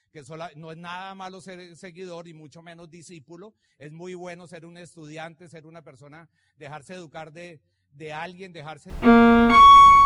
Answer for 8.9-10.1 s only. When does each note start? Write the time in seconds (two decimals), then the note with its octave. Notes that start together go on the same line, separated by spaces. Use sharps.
9.03 A#3
9.52 C#6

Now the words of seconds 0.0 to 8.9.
que no es nada malo ser seguidor y mucho menos discípulo. Es muy bueno ser un estudiante, ser una persona, dejarse educar de, de alguien, dejarse